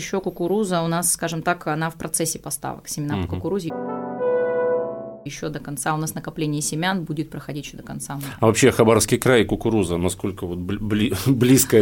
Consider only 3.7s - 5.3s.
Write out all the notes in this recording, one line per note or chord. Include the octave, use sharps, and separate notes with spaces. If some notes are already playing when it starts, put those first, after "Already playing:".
Already playing: F#2 C#3 G3 B3
A4
C#2 B2 A3 B4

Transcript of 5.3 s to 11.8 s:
еще до конца. У нас накопление семян будет проходить еще до конца. А вообще Хабаровский край и кукуруза, насколько вот бли- близкая